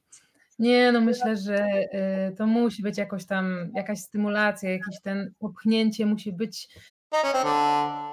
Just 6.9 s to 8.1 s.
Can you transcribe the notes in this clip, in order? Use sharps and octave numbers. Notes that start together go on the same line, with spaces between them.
D#4
C#4
C4
D3